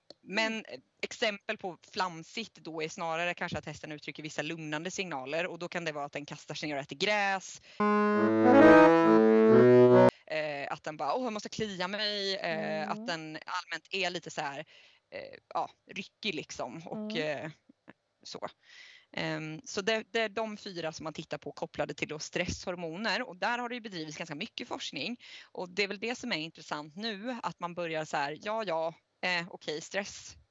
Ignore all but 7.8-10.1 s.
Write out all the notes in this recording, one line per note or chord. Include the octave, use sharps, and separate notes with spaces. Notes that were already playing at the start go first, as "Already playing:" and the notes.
Already playing: G#3
A2
B3
C#4
E3 D#4
A2
B2
F#3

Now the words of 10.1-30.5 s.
eh, att den bara åh jag måste klia mig, eh, mm. att den allmänt är lite så här ja, ryckig liksom och mm så. Ehm, så det, det, är de fyra som man tittar på kopplade till stresshormoner och där har det bedrivits ganska mycket forskning och det är väl det som är intressant nu att man börjar så här, ja ja, eh, okej okay, stress,